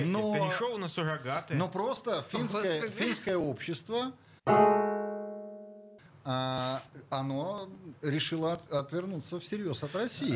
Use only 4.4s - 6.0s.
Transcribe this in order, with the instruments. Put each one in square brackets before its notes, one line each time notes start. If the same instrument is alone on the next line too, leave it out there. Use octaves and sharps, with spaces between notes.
[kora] G#3 A3 F#4 D#5